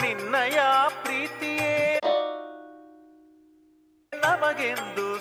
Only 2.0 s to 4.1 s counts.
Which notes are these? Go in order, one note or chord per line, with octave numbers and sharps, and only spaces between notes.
D#4 F4 F#4 D5 E5